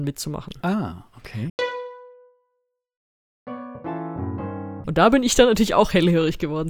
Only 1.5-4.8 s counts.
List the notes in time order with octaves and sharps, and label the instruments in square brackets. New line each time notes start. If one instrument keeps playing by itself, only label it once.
[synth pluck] B4
[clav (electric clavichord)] B3 C#5 D5
E3 C#4 F4 A4 E5 A5
F#2 A2
G2 D#3 C#4 C5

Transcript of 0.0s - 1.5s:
mitzumachen. Ah, Okay.